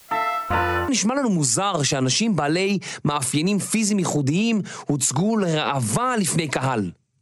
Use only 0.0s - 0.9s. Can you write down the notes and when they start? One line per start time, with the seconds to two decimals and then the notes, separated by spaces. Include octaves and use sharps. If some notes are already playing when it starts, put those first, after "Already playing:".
0.11 A4 E5 F5
0.50 F2 F4 A4 B4 D5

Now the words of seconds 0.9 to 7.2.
נשמע לנו מוזר שאנשים בעלי מאפיינים פיזיים ייחודיים הוצגו לראווה לפני קהל.